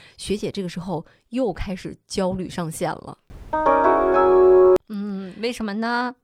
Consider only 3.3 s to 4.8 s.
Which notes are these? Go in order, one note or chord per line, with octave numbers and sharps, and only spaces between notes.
D#4
C#4 D#4 A#4 D5
E4 F#4 G#4
F#3 G#5 E6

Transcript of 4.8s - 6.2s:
嗯，为什么呢？